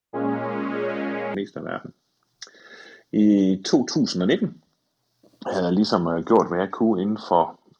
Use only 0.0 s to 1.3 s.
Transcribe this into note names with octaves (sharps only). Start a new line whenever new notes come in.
A#2 G#3 C#4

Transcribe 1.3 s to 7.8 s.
meste af verden. I 2019 havde jeg ligesom øh, gjort, hvad jeg kunne inden for